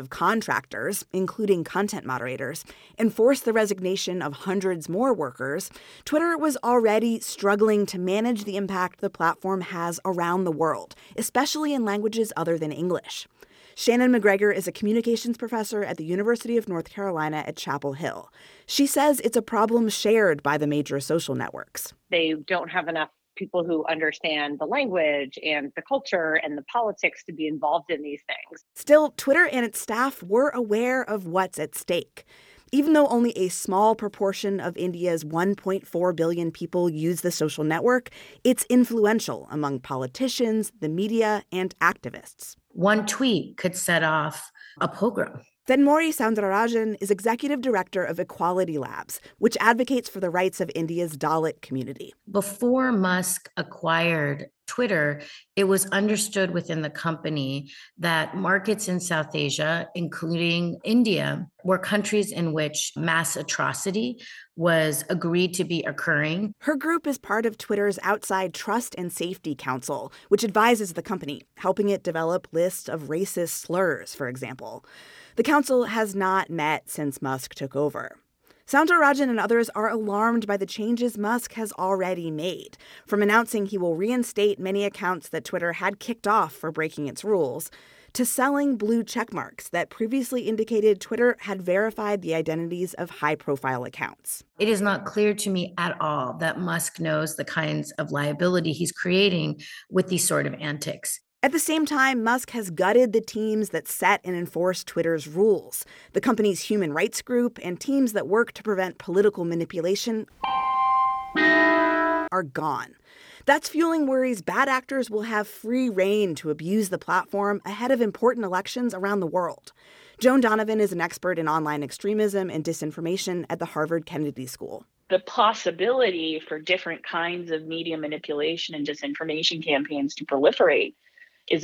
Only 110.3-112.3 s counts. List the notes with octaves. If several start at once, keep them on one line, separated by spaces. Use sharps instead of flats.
G5 C6
D#4 E4 F#4 G#4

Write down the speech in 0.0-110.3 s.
of contractors, including content moderators, and forced the resignation of hundreds more workers, Twitter was already struggling to manage the impact the platform has around the world, especially in languages other than English. Shannon McGregor is a communications professor at the University of North Carolina at Chapel Hill. She says it's a problem shared by the major social networks. They don't have enough people who understand the language and the culture and the politics to be involved in these things. Still, Twitter and its staff were aware of what's at stake. Even though only a small proportion of India's 1.4 billion people use the social network, it's influential among politicians, the media, and activists. One tweet could set off a pogrom. Thenmozhi Soundararajan is executive director of Equality Labs, which advocates for the rights of India's Dalit community. Before Musk acquired Twitter, it was understood within the company that markets in South Asia, including India, were countries in which mass atrocity was agreed to be occurring. Her group is part of Twitter's Outside Trust and Safety Council, which advises the company, helping it develop lists of racist slurs, for example. The council has not met since Musk took over. Soundararajan and others are alarmed by the changes Musk has already made, from announcing he will reinstate many accounts that Twitter had kicked off for breaking its rules, to selling blue checkmarks that previously indicated Twitter had verified the identities of high profile accounts. It is not clear to me at all that Musk knows the kinds of liability he's creating with these sort of antics. At the same time, Musk has gutted the teams that set and enforce Twitter's rules. The company's human rights group and teams that work to prevent political manipulation